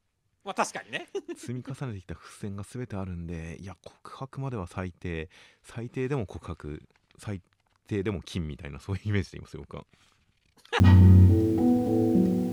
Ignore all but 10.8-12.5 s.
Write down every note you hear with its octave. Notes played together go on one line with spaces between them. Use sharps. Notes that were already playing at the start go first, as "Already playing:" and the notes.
Already playing: F#2 A2 B3
F#3
A2
B3
A2
F#3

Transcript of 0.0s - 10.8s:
まあ確かにね。積み重ねてきた伏線が全てあるんでいや告白までは最低最低でも告白最低でも金みたいなそういうイメージでいますよ僕は。